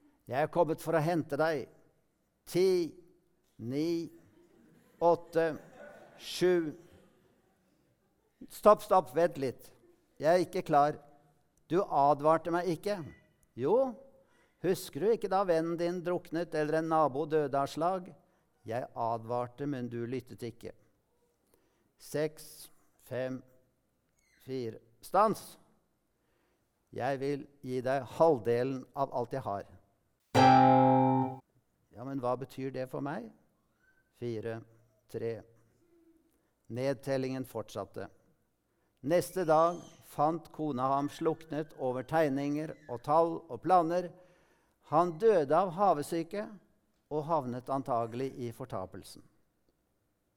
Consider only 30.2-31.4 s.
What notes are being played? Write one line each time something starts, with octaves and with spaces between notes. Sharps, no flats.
C3 C4 E5 G5 G#5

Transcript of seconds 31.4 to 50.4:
Ja, men hva betyr det for meg? Fire, tre Nedtellingen fortsatte. Neste dag fant kona ham sluknet over tegninger og tall og planer. Han døde av havesyke og havnet antagelig i fortapelsen.